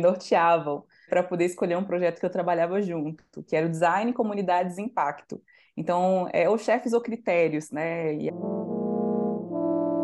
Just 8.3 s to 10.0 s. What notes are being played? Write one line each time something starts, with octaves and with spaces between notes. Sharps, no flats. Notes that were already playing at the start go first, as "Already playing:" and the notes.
Already playing: A2 F3
G3 A3
G#3 A#3
D4 E4